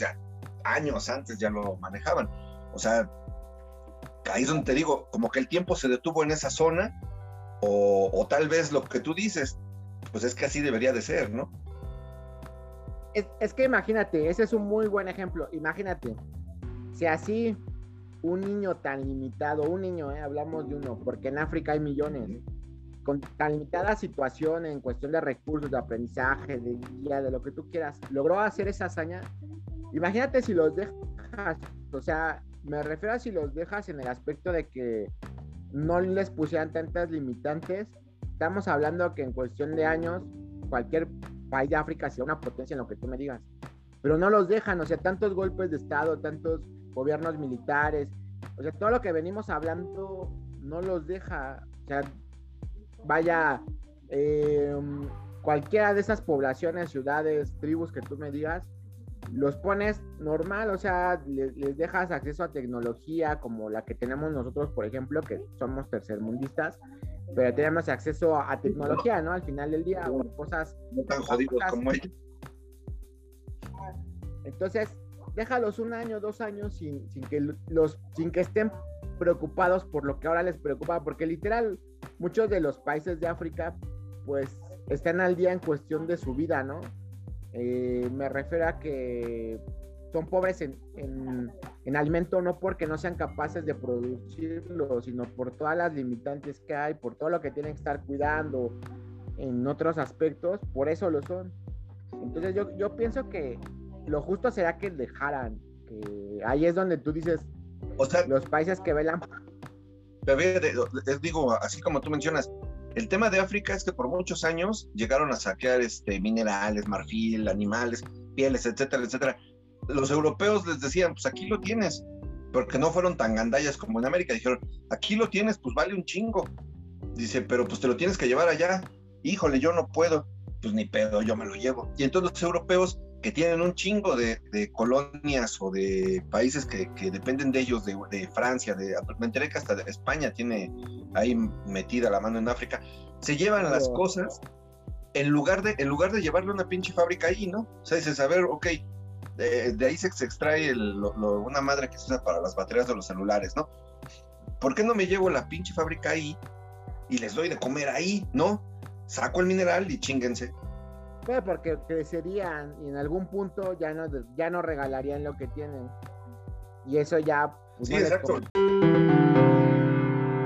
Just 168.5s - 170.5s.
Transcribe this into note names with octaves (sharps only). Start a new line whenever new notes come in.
G3
G3
E3
E3
D3
C3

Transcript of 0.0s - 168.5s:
ya años antes ya lo manejaban. O sea, ahí es donde te digo, como que el tiempo se detuvo en esa zona o, o tal vez lo que tú dices, pues es que así debería de ser, ¿no? es, que imagínate, ese es un muy buen ejemplo. Imagínate, si así un niño tan limitado, un niño, eh, hablamos de uno, porque en África hay millones, con tan limitada situación en cuestión de recursos, de aprendizaje, de guía, de lo que tú quieras, logró hacer esa hazaña. Imagínate si los dejas, o sea, me refiero a si los dejas en el aspecto de que no les pusieran tantas limitantes. Estamos hablando que en cuestión de años, cualquier país de África sea una potencia en lo que tú me digas. Pero no los dejan, o sea, tantos golpes de Estado, tantos gobiernos militares, o sea, todo lo que venimos hablando no los deja. O sea, vaya, em, cualquiera de esas poblaciones, ciudades, tribus que tú me digas, los pones normal, o sea, les, les, dejas acceso a tecnología como la que tenemos nosotros, por ejemplo, que somos tercermundistas, pero tenemos acceso a, tecnología, ¿no? Al final del día, cosas... No tan jodidos como ellos. Entonces, déjalos un año, dos años sin, sin, que los, sin que estén preocupados por lo que ahora les preocupa, porque literal, muchos de los países de África, pues, están al día en cuestión de su vida, ¿no? Eh, me refiero a que son pobres en, en, alimento no porque no sean capaces de producirlo, sino por todas las limitantes que hay, por todo lo que tienen que estar cuidando en otros aspectos, por eso lo son. Entonces yo, yo pienso que lo justo será que dejaran, que ahí es donde tú dices, o sea, los países que velan. digo, así como tú mencionas, el tema de África es que por muchos años llegaron a saquear este, minerales, marfil, animales, pieles, etcétera, etcétera los europeos les decían, pues aquí lo tienes, porque no fueron tan gandallas como en América, dijeron, aquí lo tienes, pues vale un chingo. Dice, pero pues te lo tienes que llevar allá. Híjole, yo no puedo. Pues ni pedo, yo me lo llevo. Y entonces los europeos que tienen un chingo de, colonias o de países que, dependen de ellos, de, Francia, de, me enteré que hasta España tiene ahí metida la mano en África, se llevan las cosas en lugar de, en lugar de llevarle una pinche fábrica ahí, ¿no? O sea, dices, a ver, ok, de, ahí se, extrae una madre que se usa para las baterías de los celulares, ¿no? ¿Por qué no me llevo la pinche fábrica ahí y les doy de comer ahí, ¿no? Saco el mineral y chinguense. Bueno, porque crecerían y en algún punto ya no, ya no regalarían lo que tienen. Y eso ya pues, sí, exacto.